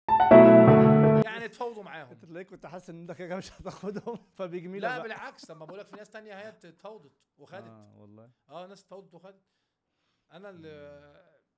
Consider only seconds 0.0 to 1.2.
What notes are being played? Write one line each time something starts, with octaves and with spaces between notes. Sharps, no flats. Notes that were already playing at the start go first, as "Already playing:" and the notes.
A5
F#5
B2 F#3 A3 E4 E5
D3 A3
A3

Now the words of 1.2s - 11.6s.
يعني اتفاوضوا معاهم. أنت تلاقيك كنت حاسس إن أنت كده مش هتاخدهم فبيجمي لا بقى. بالعكس طب ما بقول لك في ناس تانية هي اتفاوضت وخدت. آه والله. آه ناس اتفاوضت وخدت. أنا اللي